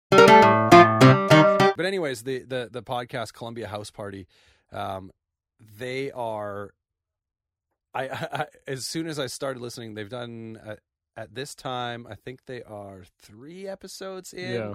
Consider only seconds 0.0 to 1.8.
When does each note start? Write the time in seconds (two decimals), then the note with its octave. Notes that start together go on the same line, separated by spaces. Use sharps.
0.12 G3
0.18 A#4
0.28 A3 A4
0.42 A2
0.71 A2 F3 F4
1.01 C3 G3 C4
1.30 D#3 G3 D#4
1.60 G3 G4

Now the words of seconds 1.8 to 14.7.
But anyways, the the the podcast Columbia House Party um they are I, I as soon as I started listening, they've done uh, at this time. I think they are three episodes in.